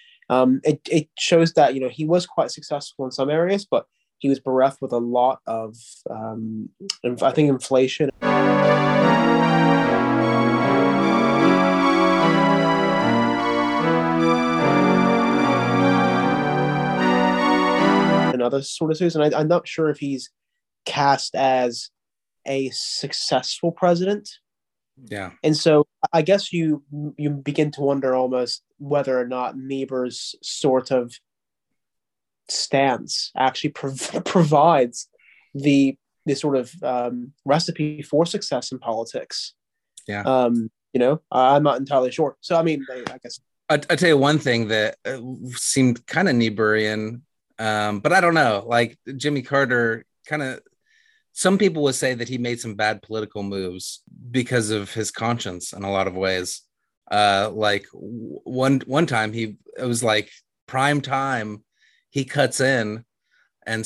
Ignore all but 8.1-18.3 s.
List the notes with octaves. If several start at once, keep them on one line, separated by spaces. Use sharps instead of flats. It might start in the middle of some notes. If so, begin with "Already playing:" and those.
D3 G3 B3 D4 C#5
D5
E3 A#3 C#4 A#5
G5
B2 A#3 C#4 E4
C#6
C#3 G3 A#3 C#4 E4
D6
F#3 C#4 E4 D6
C#6
E3 G3 C#4 E4 B5
B5
A#2 A#3 D4 B5
C#6
E3 B3 E4
D6
C#3 F#3 A#3 D4
B2 F#3 A#3 C#4 D6
G5
D3 F#3 B3
F#3 B3 D4 A#5
C#6
E3 G3 B3 D4 B5